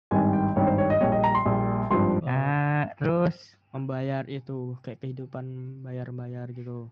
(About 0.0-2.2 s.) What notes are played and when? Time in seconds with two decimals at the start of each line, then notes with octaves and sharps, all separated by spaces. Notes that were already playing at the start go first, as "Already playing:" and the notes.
0.11 G#1 G2 D#3 G3 G#5
0.33 G5
0.56 G#1 G2 D#3 G3 C#5
0.67 C5
0.78 C#5
0.90 D#5
1.01 A#1 A#2 G3 C#5
1.12 D#5
1.24 A#5
1.35 C6
1.46 A#1 A#2 G3
1.90 G#1 G2 F3 C6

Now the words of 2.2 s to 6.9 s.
eh, ya, terus membayar itu kayak kehidupan bayar-bayar gitu.